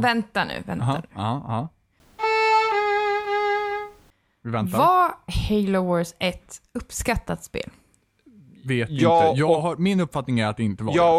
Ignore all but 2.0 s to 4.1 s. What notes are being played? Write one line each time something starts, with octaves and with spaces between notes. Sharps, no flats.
A4
G#4
G#4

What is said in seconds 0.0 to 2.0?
vänta nu, vänta Jaha, nu. ja.